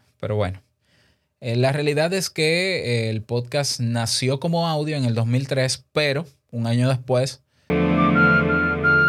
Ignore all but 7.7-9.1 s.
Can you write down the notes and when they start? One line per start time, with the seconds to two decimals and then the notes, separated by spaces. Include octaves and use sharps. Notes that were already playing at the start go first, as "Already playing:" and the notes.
Already playing: E2 D3 F3 A3
7.98 D6
8.15 F6
8.49 F6
8.84 F6